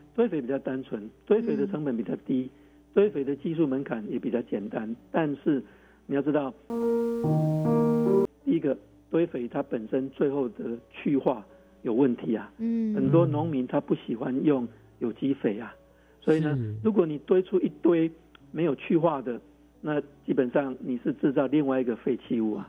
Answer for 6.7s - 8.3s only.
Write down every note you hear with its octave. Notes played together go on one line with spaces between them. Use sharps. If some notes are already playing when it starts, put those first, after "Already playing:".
Already playing: A#3
A#4
D#3
A#3
G3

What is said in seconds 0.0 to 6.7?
堆肥比较单纯，堆肥的成本比较低，堆肥的技术门槛也比较简单。但是你要知道，